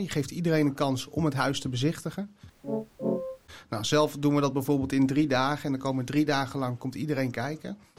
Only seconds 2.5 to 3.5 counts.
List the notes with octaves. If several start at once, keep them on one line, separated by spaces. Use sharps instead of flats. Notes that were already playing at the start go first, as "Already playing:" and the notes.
C#3 A3 C#4
C#3 F#3 A3 C5